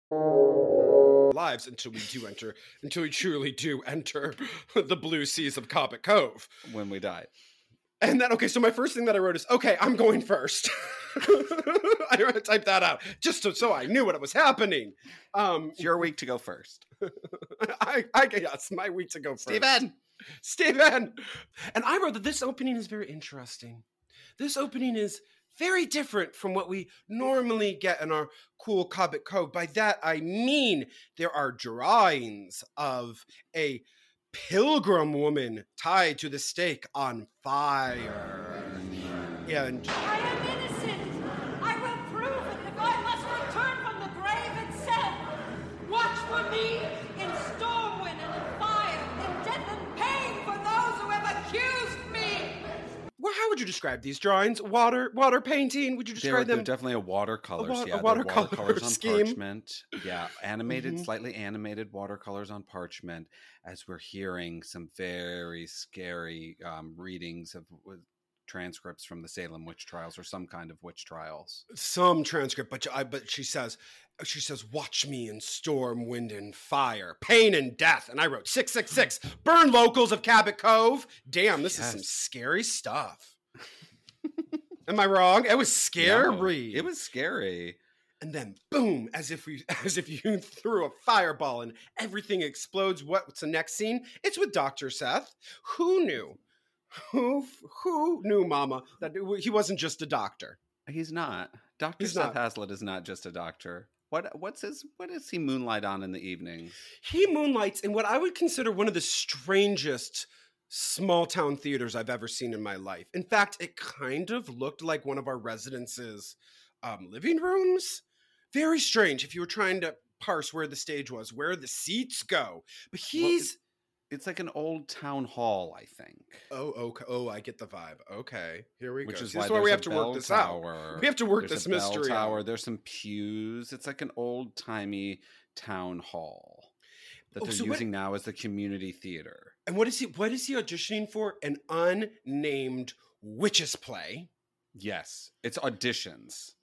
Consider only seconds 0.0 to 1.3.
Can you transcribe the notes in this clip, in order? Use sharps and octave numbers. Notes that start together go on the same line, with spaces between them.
D#3
C#3
G#2
E2
F#2
B2
C#3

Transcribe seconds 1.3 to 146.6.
lives until we do enter, until we truly do enter the blue seas of Cabot Cove. when we die. And then, okay, so my first thing that I wrote is, okay, I'm going first. I typed that out just so, so I knew what was happening. Um, It's your week to go first. I, I yes, my week to go first. Steven! Steven! And I wrote that this opening is very interesting. This opening is very different from what we normally get in our cool Cabot Cove. By that, I mean there are drawings of a pilgrim woman tied to the stake on fire. And how would you describe these drawings? Water, water painting? Would you They're, describe they're them? definitely a watercolors. A wa- yeah, they're watercolor watercolors on scheme. parchment. Yeah, animated, Mhm. slightly animated watercolors on parchment. As we're hearing some very scary um, readings of transcripts from the Salem witch trials or some kind of witch trials. some transcript, but I but she says she says, "Watch me in storm, wind, and fire, pain and death." And I wrote six six six. Burn locals of Cabot Cove. Damn, this is some scary stuff. Am I wrong? It was scary. No, it was scary. and then boom, as if we as if you threw a fireball and everything explodes. What's the next scene? It's with Doctor Seth. Who knew? Who who knew, Mama, that he wasn't just a doctor? He's not. Doctor He's Seth not. Hazlitt is not just a doctor. What what's his what does he moonlight on in the evenings? He moonlights in what I would consider one of the strangest small town theaters I've ever seen in my life. In fact, it kind of looked like one of our residences' um, living rooms. Very strange if you were trying to parse where the stage was, where the seats go. But he's. It's like an old town hall, I think. oh, okay. Oh, I get the vibe. Okay. Here we Which go. is this is why we have to work this tower. out. We have to work There's this mystery tower. out. There's some pews. It's like an old timey town hall that Oh, they're so what- using now as the community theater. And what is he? What is he auditioning for? An unnamed witches play. Yes, it's auditions.